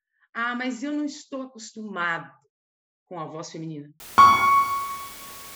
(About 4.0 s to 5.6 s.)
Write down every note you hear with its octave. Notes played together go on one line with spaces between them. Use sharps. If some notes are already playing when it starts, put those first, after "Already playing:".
C#6